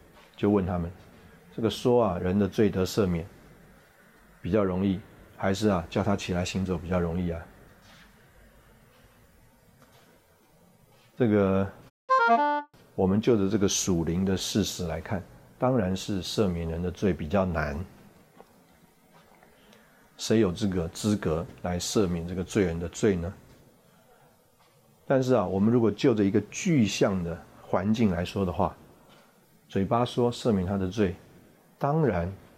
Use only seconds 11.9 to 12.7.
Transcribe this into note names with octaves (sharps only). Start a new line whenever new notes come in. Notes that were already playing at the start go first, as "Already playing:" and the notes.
C5
A#4
A#3
D4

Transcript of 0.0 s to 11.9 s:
就问他们，这个说啊，人的罪得赦免比较容易，还是啊叫他起来行走比较容易啊？这个